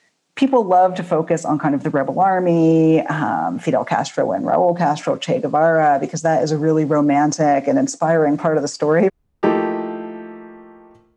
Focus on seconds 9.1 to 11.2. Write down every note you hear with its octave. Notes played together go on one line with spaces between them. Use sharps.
F3 A3 A#3 D#4 E4 G4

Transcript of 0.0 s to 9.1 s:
People love to focus on kind of the rebel army, um, Fidel Castro and Raul Castro, Che Guevara, because that is a really romantic and inspiring part of the story